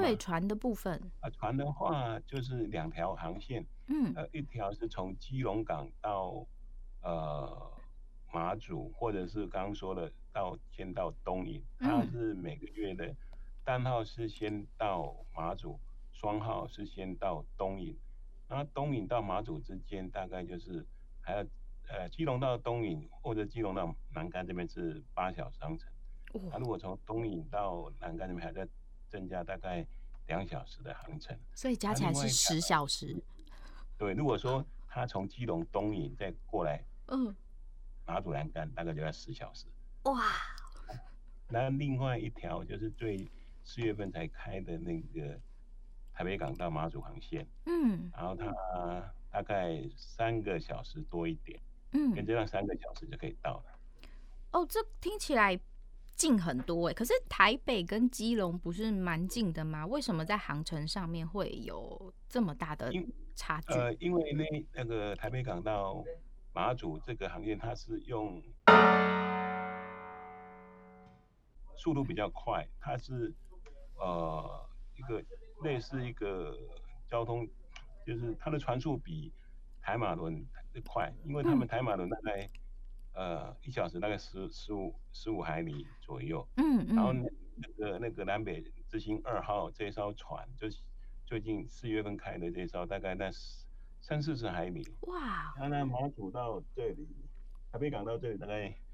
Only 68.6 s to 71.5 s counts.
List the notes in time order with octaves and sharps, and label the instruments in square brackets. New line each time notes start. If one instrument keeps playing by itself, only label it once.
[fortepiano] F#2 A3 D5 D#5 A#5 F6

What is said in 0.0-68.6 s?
对，船的部分。啊，船的话就是两条航线，嗯，呃，一条是从基隆港到呃马祖，或者是刚刚说的到先到东引，它是每个月的单号是先到马祖，双号是先到东引，然后东引到马祖之间大概就是还要。呃，基隆到东引或者基隆到南竿这边是八小时航程，那、哦啊、如果从东引到南竿这边还在增加大概两小时的航程，所以加起来是十小时。对，如果说他从基隆东引再过来，嗯，马祖南竿大概就要十小时。哇！那另外一条就是最四月份才开的那个台北港到马祖航线，嗯，然后它大概三个小时多一点。嗯，跟这样三个小时就可以到了。哦，这听起来近很多哎。可是台北跟基隆不是蛮近的吗？为什么在航程上面会有这么大的差距？呃，因为那那个台北港到马祖这个航线，它是用